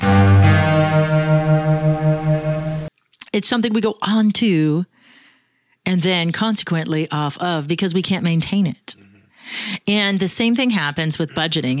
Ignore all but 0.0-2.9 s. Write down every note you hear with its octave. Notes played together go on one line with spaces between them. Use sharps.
G2
D#3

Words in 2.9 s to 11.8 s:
it's something we go on to and then consequently off of because we can't maintain it. Mm-hmm. And the same thing happens with budgeting.